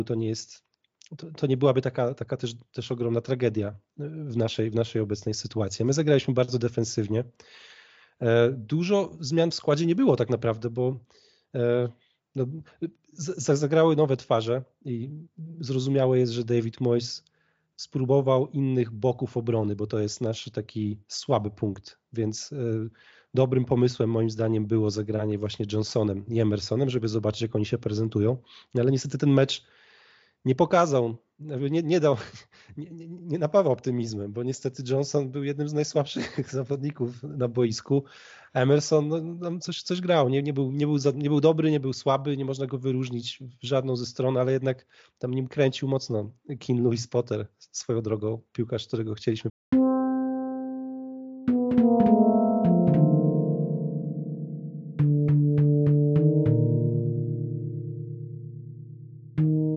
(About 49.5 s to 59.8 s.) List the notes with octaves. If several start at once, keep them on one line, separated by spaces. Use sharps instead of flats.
C4
B3
B3
A#3
G#3
A3
F3
D3
D#3
D3
D3
D3
D3
D#3
A#2
D#3